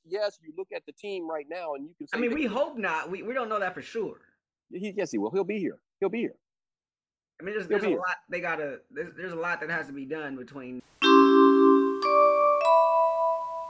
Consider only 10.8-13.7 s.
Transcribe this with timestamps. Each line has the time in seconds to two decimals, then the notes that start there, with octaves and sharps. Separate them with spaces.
11.02 C#4 E4 G4 C6 D6
12.02 D5 C#6 D6
12.61 E5 B5